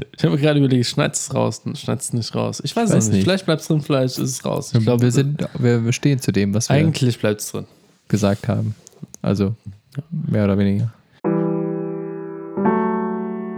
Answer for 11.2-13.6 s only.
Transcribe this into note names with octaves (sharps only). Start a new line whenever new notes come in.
E3 G3
G3
F#3 A3